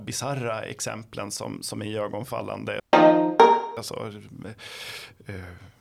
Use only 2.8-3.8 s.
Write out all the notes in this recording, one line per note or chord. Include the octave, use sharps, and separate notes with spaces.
D#3 F3 D#4
A#4